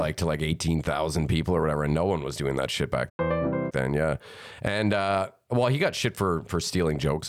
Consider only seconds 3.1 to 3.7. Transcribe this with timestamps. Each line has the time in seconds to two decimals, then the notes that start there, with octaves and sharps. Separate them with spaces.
3.19 E2 C5
3.30 D5
3.42 C3 E3 G3
3.53 C5